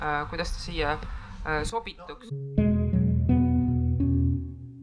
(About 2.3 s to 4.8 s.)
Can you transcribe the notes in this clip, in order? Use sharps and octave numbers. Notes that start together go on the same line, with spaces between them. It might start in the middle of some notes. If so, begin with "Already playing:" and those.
Already playing: C#3
E2 B2 G#3
E2 B2 F#3
E2 B2 B3
E2 B2
E2 B2 C#4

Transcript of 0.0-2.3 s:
kuidas ta siia sobituks?